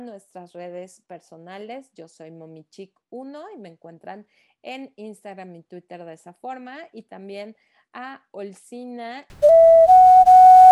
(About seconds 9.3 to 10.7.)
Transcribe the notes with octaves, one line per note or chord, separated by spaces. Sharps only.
D5
E5
F#5
F#5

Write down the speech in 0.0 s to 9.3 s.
nuestras redes personales. Yo soy momichic1 y me encuentran en Instagram y Twitter de esa forma y también a Olcina